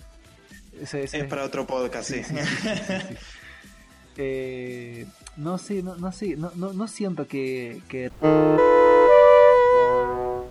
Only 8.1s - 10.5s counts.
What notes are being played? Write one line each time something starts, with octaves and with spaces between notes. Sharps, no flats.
D#3 D#4 F4 A4
B4
D5
B2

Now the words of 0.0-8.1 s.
es para otro podcast, sí. Eh, no sé, no, no, no, no, siento que,